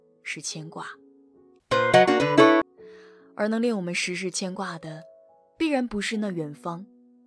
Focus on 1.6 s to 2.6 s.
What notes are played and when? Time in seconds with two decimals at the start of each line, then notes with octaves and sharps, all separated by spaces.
1.71 A#2 B4 C5
1.94 F#3 B4 D#5 F#5
2.07 A#3 D4 F#4
2.20 D3 B4
2.38 E4 A4 B4 C#5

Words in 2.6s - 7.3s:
而能令我们时时牵挂的，必然不是那远方，